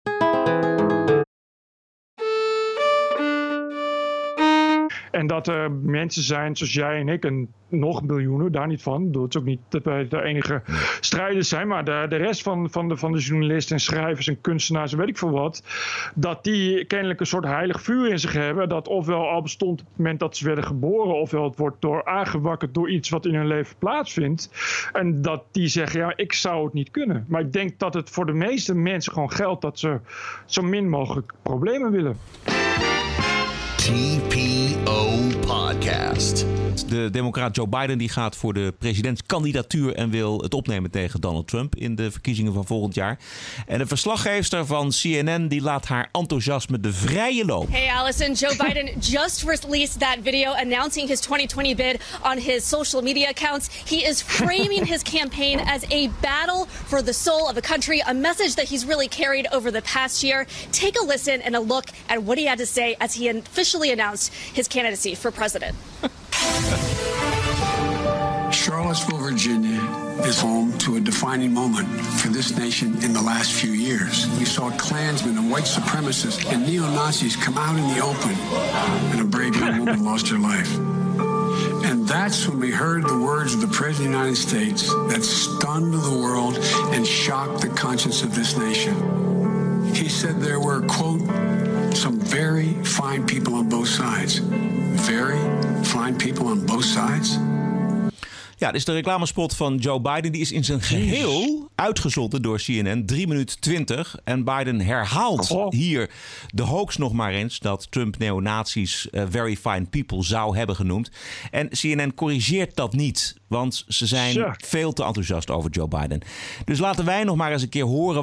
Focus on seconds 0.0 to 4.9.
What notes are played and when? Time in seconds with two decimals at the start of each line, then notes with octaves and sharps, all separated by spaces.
0.06 G#4
0.21 E4
0.33 C4
0.46 E3
0.63 G#4
0.78 G#2
0.90 G#4
1.08 D3
2.20 A4
2.79 D5
3.18 D4
3.73 D5
4.38 D#4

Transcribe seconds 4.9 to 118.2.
En dat er mensen zijn zoals jij en ik en nog miljoenen, daar niet van. Het is ook niet dat wij de enige strijders zijn, maar de, de rest van, van, de, van de journalisten en schrijvers en kunstenaars en weet ik veel wat, dat die kennelijk een soort heilig vuur in zich hebben, dat ofwel al bestond op het moment dat ze werden geboren, ofwel het wordt door aangewakkerd door iets wat in hun leven plaatsvindt. En dat die zeggen, ja, ik zou het niet kunnen. Maar ik denk dat het voor de meeste mensen gewoon geldt dat ze zo min mogelijk problemen willen. TPO Podcast. De democraat Joe Biden die gaat voor de presidentskandidatuur en wil het opnemen tegen Donald Trump in de verkiezingen van volgend jaar. En de verslaggeefster van CNN die laat haar enthousiasme de vrije loop. Hey Allison, Joe Biden just released that video announcing his 2020 bid on his social media accounts. He is framing his campaign as a battle for the soul of the country, a message that he's really carried over the past year. Take a listen and a look at what he had to say as he officially announced his candidacy for president. Charlottesville, Virginia is home to a defining moment for this nation in the last few years. We saw Klansmen and white supremacists and neo Nazis come out in the open, and a brave young woman lost her life. And that's when we heard the words of the President of the United States that stunned the world and shocked the conscience of this nation. He said there were, quote, some very fine people on both sides. Very fine people on both sides. Ja, is de reclamespot van Joe Biden. Die is in zijn geheel uitgezonden door CNN. 3 minuten 20. En Biden herhaalt oh. hier de hoax nog maar eens... dat Trump neonazies uh, very fine people zou hebben genoemd. En CNN corrigeert dat niet. Want ze zijn sure. veel te enthousiast over Joe Biden. Dus laten wij nog maar eens een keer horen...